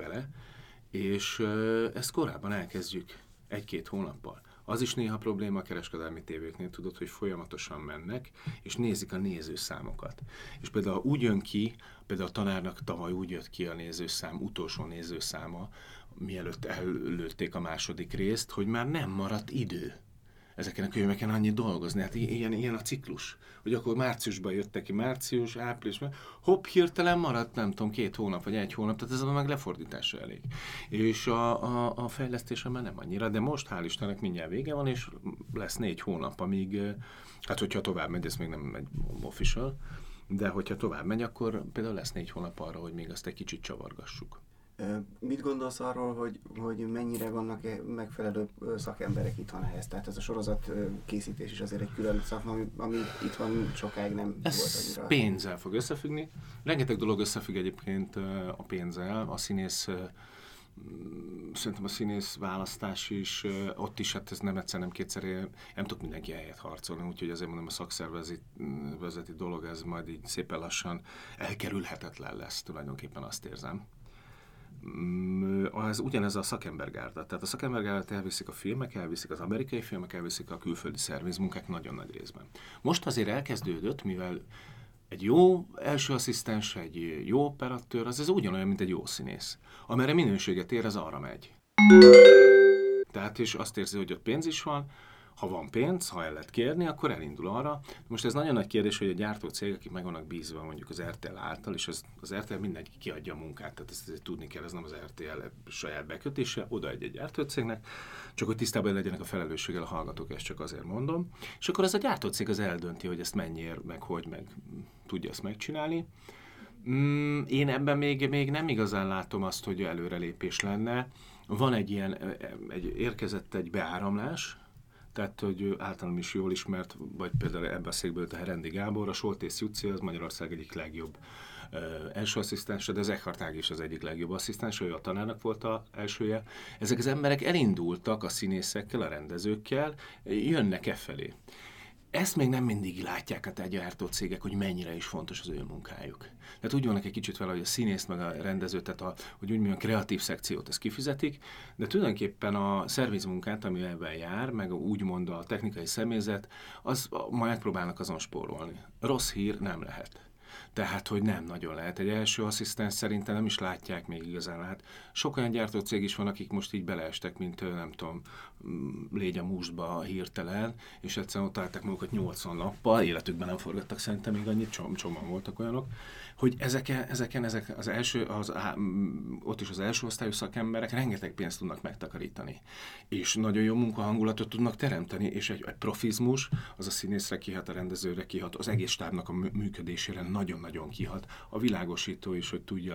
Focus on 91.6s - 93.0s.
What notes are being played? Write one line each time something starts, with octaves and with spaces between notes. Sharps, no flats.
G#3
F#4
B4
C5
G4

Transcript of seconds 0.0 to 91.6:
vele, és ezt korábban elkezdjük egy-két hónappal. Az is néha probléma a kereskedelmi tévéknél, tudod, hogy folyamatosan mennek, és nézik a nézőszámokat. És például úgy jön ki, például a tanárnak tavaly úgy jött ki a nézőszám, utolsó nézőszáma, mielőtt előtték a második részt, hogy már nem maradt idő ezeken a könyveken annyit dolgozni. Hát ilyen, ilyen a ciklus. Hogy akkor márciusban jöttek ki, március, április, hopp, hirtelen maradt, nem tudom, két hónap vagy egy hónap, tehát ez meg lefordítása elég. És a, a, a fejlesztése már nem annyira, de most hál' Istennek mindjárt vége van, és lesz négy hónap, amíg, hát hogyha tovább megy, ez még nem egy official, de hogyha tovább megy, akkor például lesz négy hónap arra, hogy még azt egy kicsit csavargassuk. Mit gondolsz arról, hogy, hogy mennyire vannak -e megfelelő szakemberek itthon ehhez? Tehát ez a sorozat készítés is azért egy külön szakma, ami, ami itt van sokáig nem ez volt annyira. pénzzel fog összefüggni. Rengeteg dolog összefügg egyébként a pénzzel. A színész szerintem a színész választás is, ott is, hát ez nem egyszer, nem kétszer, nem tudok mindenki helyet harcolni, úgyhogy azért mondom, a szakszervezeti dolog, ez majd így szépen lassan elkerülhetetlen lesz, tulajdonképpen azt érzem. Mm, az ugyanez a szakembergárda. Tehát a szakembergárdát elviszik a filmek, elviszik az amerikai filmek, elviszik a külföldi szervizmunkák nagyon nagy részben. Most azért elkezdődött, mivel egy jó első asszisztens, egy jó operatőr, az ez ugyanolyan, mint egy jó színész. Amerre minőséget ér, az arra megy.